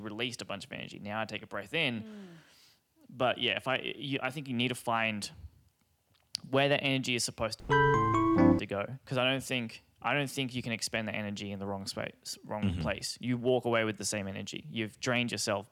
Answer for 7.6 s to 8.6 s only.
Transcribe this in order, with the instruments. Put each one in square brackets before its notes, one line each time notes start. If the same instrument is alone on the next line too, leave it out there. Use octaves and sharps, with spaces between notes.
[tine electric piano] C#3 A4 B5 G6
A2 C6
E4 C#6
G2 F3 C4 D4 E4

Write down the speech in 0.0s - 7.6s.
released a bunch of energy. Now I take a breath in. Mm. But yeah, if I, you, I think you need to find where that energy is supposed